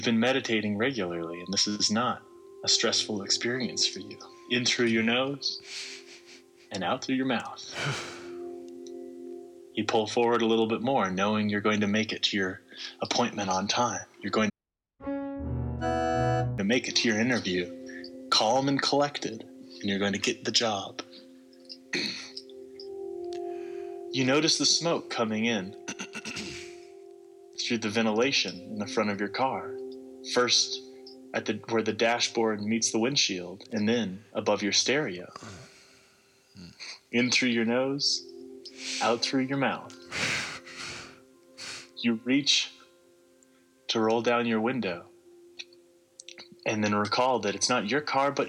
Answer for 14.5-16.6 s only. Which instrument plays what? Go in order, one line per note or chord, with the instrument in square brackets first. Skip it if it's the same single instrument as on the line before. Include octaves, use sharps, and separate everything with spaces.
[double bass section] C#4
D#2 B2
[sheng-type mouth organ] B3 E4 F#6
[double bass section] C#2 B2